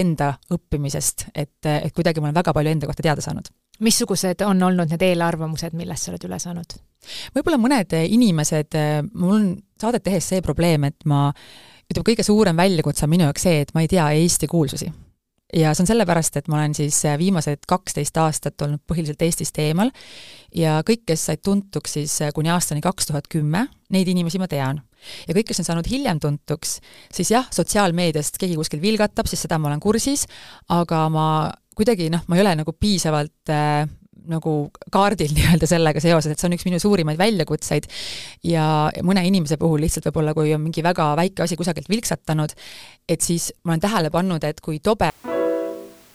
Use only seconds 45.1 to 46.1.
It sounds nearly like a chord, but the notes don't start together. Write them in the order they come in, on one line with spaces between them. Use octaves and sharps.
B3 E4 C#5 G3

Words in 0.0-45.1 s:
enda õppimisest, et, et kuidagi ma olen väga palju enda kohta teada saanud. Missugused on olnud need eelarvamused, millest sa oled üle saanud? võib-olla mõned inimesed, mul on saadet tehes see probleem, et ma ütleme, kõige suurem väljakutse on minu jaoks see, et ma ei tea Eesti kuulsusi ja see on sellepärast, et ma olen siis viimased kaksteist aastat olnud põhiliselt Eestist eemal ja kõik, kes said tuntuks siis kuni aastani kaks tuhat kümme, neid inimesi ma tean ja kõik, kes on saanud hiljem tuntuks, siis jah, sotsiaalmeediast keegi kuskil vilgatab, siis seda ma olen kursis, aga ma kuidagi noh, ma ei ole nagu piisavalt äh, nagu kaardil nii-öelda sellega seoses, et see on üks minu suurimaid väljakutseid. Ja mõne inimese puhul lihtsalt võib-olla, kui on mingi väga väike asi kusagilt vilksatanud, et siis ma olen tähele pannud, et kui tobe